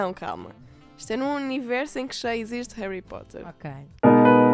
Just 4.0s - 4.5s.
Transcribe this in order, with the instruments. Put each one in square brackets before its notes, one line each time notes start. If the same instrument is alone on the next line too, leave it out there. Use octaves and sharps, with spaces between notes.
[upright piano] B2 G#3 B3 D#4 A#4
B4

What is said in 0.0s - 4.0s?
Não, calma. Isto é num universo em que já existe Harry Potter. Ok.